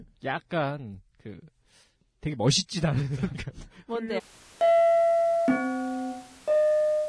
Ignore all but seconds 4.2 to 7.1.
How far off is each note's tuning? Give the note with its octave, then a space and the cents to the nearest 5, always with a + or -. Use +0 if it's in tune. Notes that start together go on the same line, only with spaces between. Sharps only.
E5 +35
C4 -15
D#5 -35